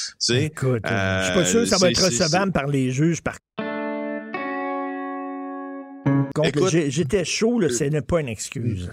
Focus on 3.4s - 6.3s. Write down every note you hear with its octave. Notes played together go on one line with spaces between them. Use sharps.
A3 D4
C#4 F#4
C#3